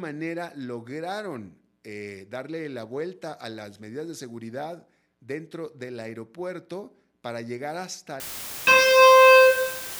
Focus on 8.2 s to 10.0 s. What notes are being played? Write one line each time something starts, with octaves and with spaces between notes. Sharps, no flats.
C5